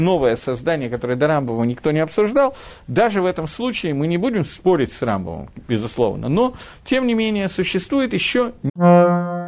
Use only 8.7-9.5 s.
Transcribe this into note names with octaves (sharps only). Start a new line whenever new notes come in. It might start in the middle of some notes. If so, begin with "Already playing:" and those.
F3